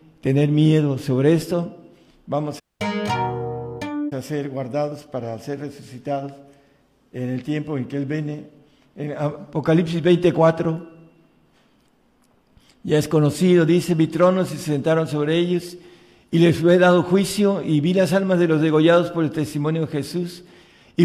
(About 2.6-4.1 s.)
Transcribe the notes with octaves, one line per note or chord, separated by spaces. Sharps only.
G#3 A#4
D#2 B2 A#4
D4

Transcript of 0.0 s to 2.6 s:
tener miedo sobre esto. Vamos